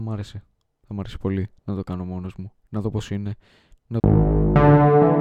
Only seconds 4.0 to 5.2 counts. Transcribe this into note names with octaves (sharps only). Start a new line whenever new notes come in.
G#1
D3
E3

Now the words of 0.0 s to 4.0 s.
μ' άρεσε. Θα μ' άρεσε πολύ να το κάνω μόνος μου. Να δω πώς είναι. Να